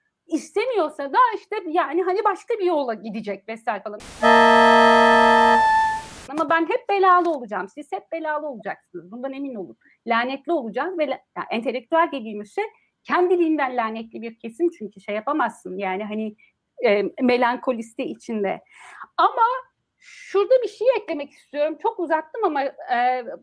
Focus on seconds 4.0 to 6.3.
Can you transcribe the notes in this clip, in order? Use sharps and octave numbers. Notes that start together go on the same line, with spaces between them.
A#3 D#5 E5 A5